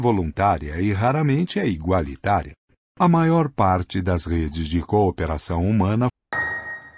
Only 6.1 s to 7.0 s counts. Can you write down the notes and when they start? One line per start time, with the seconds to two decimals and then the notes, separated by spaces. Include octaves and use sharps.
6.33 A#6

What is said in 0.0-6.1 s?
voluntária e raramente é igualitária. A maior parte das redes de cooperação humana